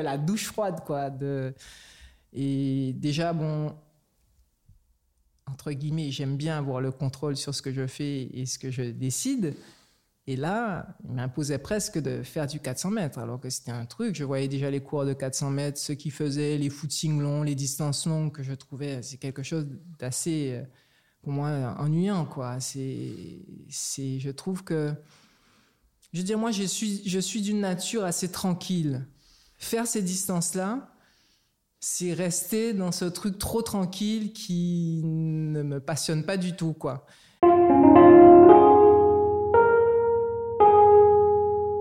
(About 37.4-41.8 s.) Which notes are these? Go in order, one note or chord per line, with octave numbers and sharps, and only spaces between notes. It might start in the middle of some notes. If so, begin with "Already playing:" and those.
F4
C#4
D#4
F4
F#4
G#4
A#4
G#4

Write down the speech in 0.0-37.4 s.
la douche froide, quoi. Et déjà, bon, entre guillemets, j'aime bien avoir le contrôle sur ce que je fais et ce que je décide. Et là, il m'imposait presque de faire du 400 mètres, alors que c'était un truc. Je voyais déjà les cours de 400 mètres, ceux qui faisaient les footings longs, les distances longues, que je trouvais c'est quelque chose d'assez, euh, pour moi, ennuyant, quoi. C'est, c'est, je trouve que, je veux dire, moi, je suis, je suis d'une nature assez tranquille. Faire ces distances-là, c'est rester dans ce truc trop tranquille qui ne me passionne pas du tout, quoi.